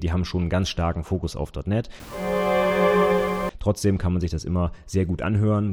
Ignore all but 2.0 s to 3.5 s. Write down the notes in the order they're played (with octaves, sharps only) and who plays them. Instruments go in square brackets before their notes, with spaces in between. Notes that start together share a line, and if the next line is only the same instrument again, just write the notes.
[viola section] F#3 G#4 C5 D5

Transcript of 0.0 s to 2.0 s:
Die haben schon einen ganz starken Fokus auf .NET.